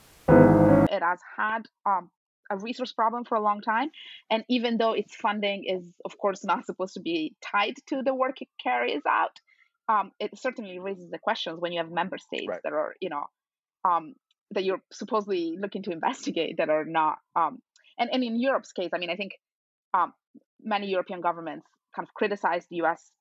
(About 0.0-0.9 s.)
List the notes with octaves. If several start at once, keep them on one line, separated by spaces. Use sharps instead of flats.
G#1 G#2 E3 B3
C#4